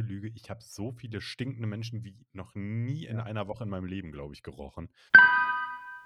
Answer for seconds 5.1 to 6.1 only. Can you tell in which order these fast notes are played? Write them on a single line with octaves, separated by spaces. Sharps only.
G6 B5 D#6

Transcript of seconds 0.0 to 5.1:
Lüge, ich habe so viele stinkende Menschen wie noch nie in Ja. einer Woche in meinem Leben, glaube ich, gerochen.